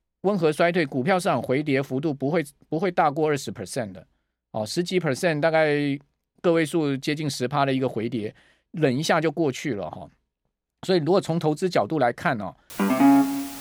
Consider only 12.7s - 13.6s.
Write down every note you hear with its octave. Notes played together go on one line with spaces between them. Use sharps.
G2
C3
C#3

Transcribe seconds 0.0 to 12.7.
温和衰退，股票市场回跌幅度不会不会大过二十 percent 的 哦，十几 percent 大概 个位数接近十趴的一个回跌，忍一下就过去了哈。所以如果从投资角度来看哦，